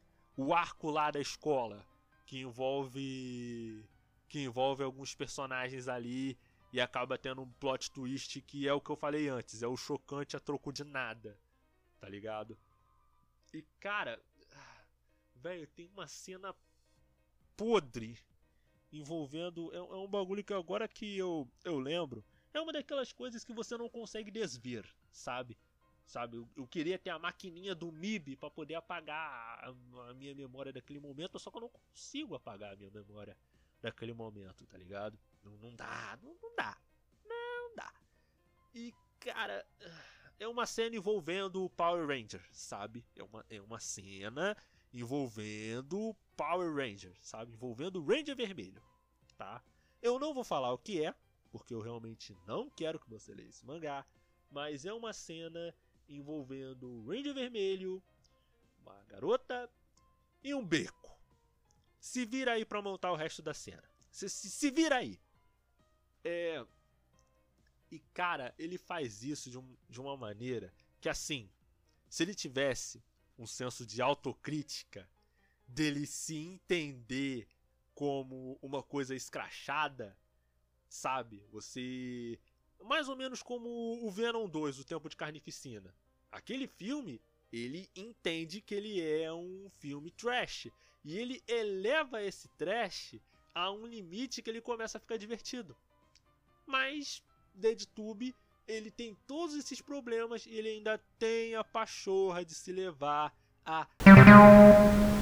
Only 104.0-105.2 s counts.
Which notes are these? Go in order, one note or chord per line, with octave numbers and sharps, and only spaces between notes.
G3
C3
G#3